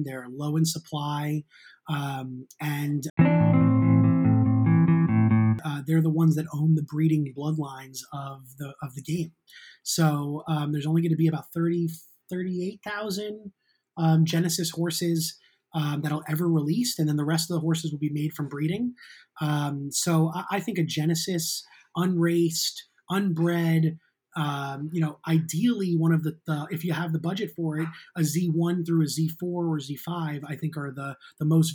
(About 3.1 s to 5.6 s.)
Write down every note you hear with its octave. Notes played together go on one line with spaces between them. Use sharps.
E3 C4
D4
A2
C4
A2
E3
E3
A2
A2
E3
E3
A2
A2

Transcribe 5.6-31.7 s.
uh, they're the ones that own the breeding bloodlines of the of the game. So um, there's only going to be about 30, 38,000 um, Genesis horses. um, that'll ever released, and then the rest of the horses will be made from breeding. Um, so I, I, think a Genesis unraced, unbred. Um, you know, ideally, one of the, the, if you have the budget for it, a Z1 through a Z4 or Z5, I think are the the most